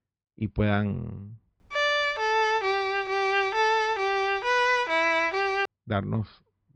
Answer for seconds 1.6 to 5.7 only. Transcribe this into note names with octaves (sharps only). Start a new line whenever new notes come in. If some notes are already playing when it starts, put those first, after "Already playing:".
D5
A4
G4
G4
A4
G4
B4
E4
G4